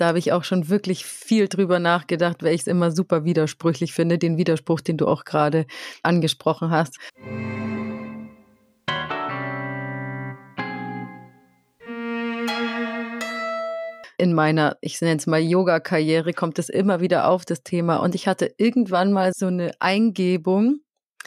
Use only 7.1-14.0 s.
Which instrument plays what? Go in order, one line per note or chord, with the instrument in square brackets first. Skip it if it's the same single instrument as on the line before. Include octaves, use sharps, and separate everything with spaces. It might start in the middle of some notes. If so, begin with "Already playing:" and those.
[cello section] D2 G#2 C3 A3 C5
[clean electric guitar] D#2 G3 F#4 C#5 B5 C6
D4 F#4 A4 A#4 E5
C3 G3 C#4
B1 C4 G#4
[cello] A#3
[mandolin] E5 G#5 F6
E5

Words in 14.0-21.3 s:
In meiner, ich nenne es mal Yoga-Karriere, kommt es immer wieder auf, das Thema. Und ich hatte irgendwann mal so eine Eingebung,